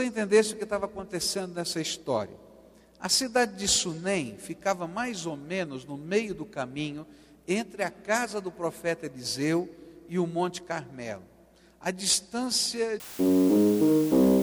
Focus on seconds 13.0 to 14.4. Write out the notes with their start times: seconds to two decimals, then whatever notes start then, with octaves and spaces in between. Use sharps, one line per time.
13.19 F#2
13.49 G#2
13.80 D#3
14.11 C2